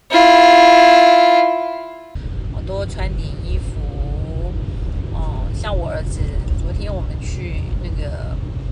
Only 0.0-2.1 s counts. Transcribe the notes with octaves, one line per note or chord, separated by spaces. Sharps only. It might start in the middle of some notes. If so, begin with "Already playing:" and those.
E4 F4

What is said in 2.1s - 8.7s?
多穿点衣服。哦，像我儿子，昨天我们去那个